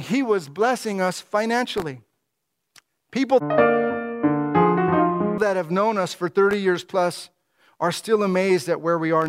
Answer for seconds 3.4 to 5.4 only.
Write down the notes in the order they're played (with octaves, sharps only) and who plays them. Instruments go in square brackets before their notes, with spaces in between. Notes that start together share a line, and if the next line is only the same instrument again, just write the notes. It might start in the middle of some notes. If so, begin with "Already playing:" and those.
Already playing: [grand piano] D3
D#5
A#3 D5
A#3
D3
F3 G#4
F#4
F3 D#4
F4
G#3